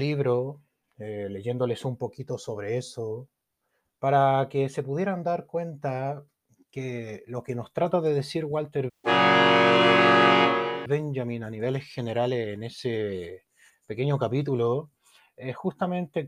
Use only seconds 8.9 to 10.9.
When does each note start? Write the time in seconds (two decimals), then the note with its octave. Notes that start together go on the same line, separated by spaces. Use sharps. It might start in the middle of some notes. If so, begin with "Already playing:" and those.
9.06 A#2 C#3 F#3 G#4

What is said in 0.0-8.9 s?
libro, eh, leyéndoles un poquito sobre eso, para que se pudieran dar cuenta que lo que nos trata de decir Walter